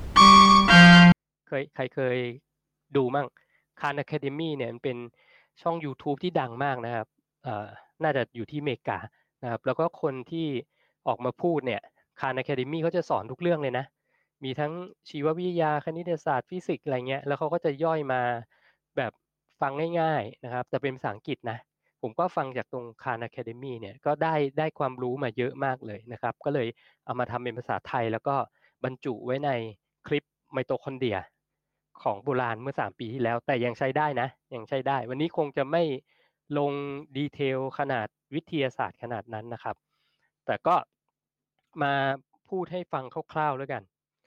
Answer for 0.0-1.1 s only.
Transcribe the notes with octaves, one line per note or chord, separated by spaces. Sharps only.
G3 C#6 D6
F3 F5 G6